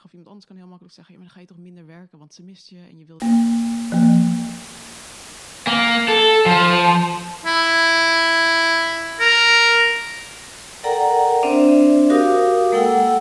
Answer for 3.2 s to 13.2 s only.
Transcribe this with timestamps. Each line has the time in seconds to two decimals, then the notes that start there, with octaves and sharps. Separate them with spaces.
3.22 A#3
3.92 F3 A#3
5.67 A#3
6.08 A4
6.46 F3
7.46 E4
9.20 A#4
10.83 A4 A#4 D5 F#5 G5 A#5
11.43 C4 D4 C5 D5 E5
12.10 F#4 G4 A#4 F5 D6 D#6
12.72 G#3 A#3 A4 F#5 G5 E6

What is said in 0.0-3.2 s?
of iemand anders kan heel makkelijk zeggen... Ja, maar dan ga je toch minder werken, want ze mist je en je wil